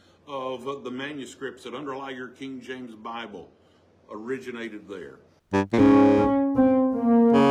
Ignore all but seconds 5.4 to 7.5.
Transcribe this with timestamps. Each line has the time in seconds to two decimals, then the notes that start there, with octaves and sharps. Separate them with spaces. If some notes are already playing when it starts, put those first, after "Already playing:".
5.53 G2
5.73 A#2
5.78 G#2 C#4
6.17 C#4
6.56 C4
6.94 A#3
7.33 C#3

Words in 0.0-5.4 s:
of the manuscripts that underlie your King James Bible originated there.